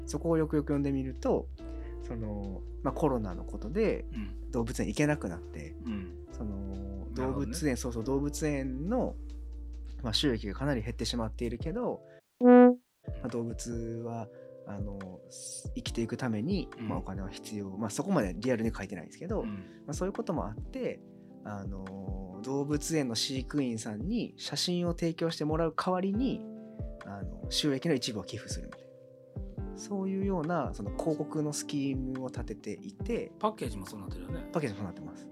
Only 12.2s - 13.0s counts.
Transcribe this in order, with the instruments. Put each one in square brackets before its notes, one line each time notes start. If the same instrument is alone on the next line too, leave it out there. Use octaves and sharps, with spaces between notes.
[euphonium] B3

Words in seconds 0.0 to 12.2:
そこをよくよく読んでみるとその、まあ、コロナのことでうん。動物園行けなくなってうん。その動物園、そうそう動物園の、まあ、収益がかなり減ってしまっているけど、